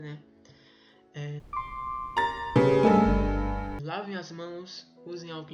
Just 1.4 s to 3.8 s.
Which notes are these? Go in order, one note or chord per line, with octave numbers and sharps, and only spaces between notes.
C6 D6
A#5 A6
C#3 G4 G#4 B4
G2 A3 A4 D#5 G#5 E6
G1 D4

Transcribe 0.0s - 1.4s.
né? É,